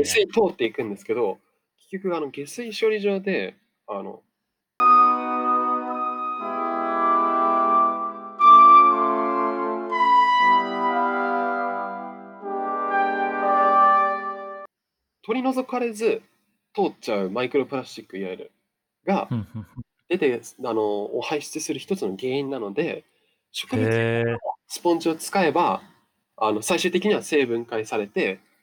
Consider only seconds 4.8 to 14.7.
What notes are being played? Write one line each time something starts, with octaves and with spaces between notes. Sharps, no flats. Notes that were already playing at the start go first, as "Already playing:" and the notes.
Already playing: B3 D#4 F#4 D#6
D#6
D#6
G#3 B3 E4 G4
D6
A3 C#4 F4 D6
C6
B5
G3 B3 E4 G4
F5
G#3 B3 D4 G4
G5
D5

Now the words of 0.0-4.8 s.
水通っていくんですけど、結局、あの、下水処理場で、あの、